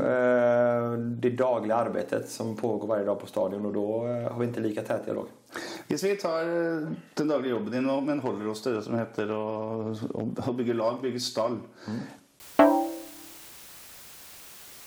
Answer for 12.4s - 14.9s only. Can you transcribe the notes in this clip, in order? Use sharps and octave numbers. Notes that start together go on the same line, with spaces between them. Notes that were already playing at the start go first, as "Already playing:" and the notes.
D4 E4 C5 C#5 G5 A#5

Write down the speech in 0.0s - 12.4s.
Eh, det dagliga arbetet som pågår varje dag på stadion och då eh, har vi inte lika tät dialog. Hvis vi tar eh, den daglige jobben din men holder oss til det som heter å bygge lag, bygge stall